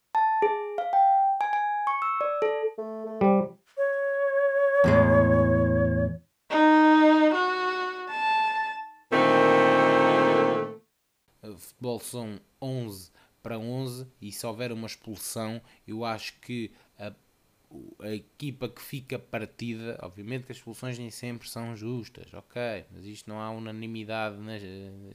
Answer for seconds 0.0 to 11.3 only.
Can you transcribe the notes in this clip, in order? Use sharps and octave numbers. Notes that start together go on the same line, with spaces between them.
A5
G#4
F5
G5
G#5
G#5
C#6
E6
D5
A4
A3
A3
C3 G3
C#5
E2 A2 G#3
D#4
F#4
A5
A#2 D3 D#3 A3 A#3 C4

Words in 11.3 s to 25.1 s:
uh, futebol são 11 para 11 e se houver uma expulsão, eu acho que a, a equipa que fica partida, obviamente que as expulsões nem sempre são justas, ok, mas isto não há unanimidade, né?